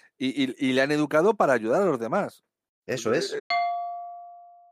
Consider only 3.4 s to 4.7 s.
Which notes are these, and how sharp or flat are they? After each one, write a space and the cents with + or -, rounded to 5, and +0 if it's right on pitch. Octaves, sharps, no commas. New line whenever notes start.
F5 +0 D6 -45